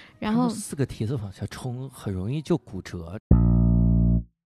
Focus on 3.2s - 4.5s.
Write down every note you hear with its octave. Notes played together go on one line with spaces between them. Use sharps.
A#1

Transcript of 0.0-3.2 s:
然后四个蹄子往下冲，很容易就骨折。